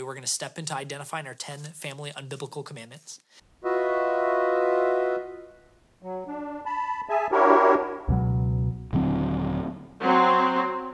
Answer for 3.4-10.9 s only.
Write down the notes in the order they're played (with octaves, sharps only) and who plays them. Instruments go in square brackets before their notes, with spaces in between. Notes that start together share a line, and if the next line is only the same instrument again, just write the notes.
[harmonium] F4 F#4 B4 D#5 E5
[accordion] F#3
D4
A5 B5
G#4 E5 G#5 A5
D4 E4 F#4 G4 A#4 C#5
[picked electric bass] C#2 B2 F#3
[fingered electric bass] D#1 D3 F#3 C4
[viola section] F#3 C4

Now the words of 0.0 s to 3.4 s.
We're going to step into identifying our 10 family unbiblical commandments.